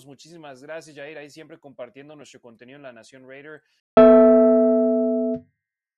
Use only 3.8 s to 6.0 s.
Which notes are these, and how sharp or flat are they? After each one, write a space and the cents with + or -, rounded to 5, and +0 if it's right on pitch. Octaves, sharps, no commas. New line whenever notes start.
B3 +0 A4 +0 E5 +0